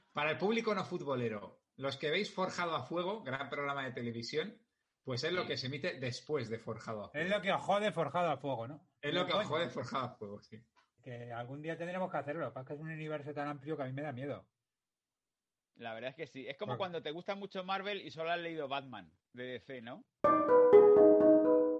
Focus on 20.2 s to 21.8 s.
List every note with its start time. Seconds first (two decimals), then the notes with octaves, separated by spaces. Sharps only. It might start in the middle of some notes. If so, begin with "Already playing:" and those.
20.24 D#4 D5
20.49 B4
20.73 G#4
20.96 D#4
21.20 D#4
21.45 B4